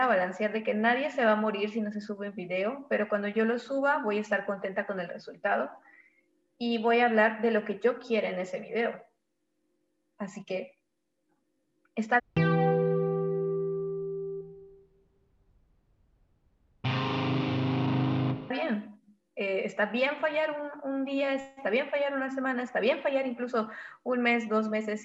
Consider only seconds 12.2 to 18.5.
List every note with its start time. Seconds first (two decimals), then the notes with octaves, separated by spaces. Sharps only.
12.37 E3 G4
16.85 G#2 C3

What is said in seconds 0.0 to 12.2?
a balancear, de que nadie se va a morir si no se sube un video, pero cuando yo lo suba voy a estar contenta con el resultado y voy a hablar de lo que yo quiera en ese video. Así que está